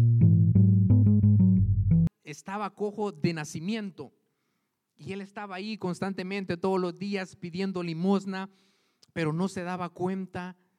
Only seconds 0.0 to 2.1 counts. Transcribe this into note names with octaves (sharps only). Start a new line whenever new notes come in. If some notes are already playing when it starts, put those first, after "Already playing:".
Already playing: A#2
G#2 E3
G#2 F#3
G#2 B3
G#3
G#2 G#3
F#3
F#1
E3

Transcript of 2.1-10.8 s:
estaba cojo de nacimiento. Y él estaba ahí constantemente todos los días pidiendo limosna, pero no se daba cuenta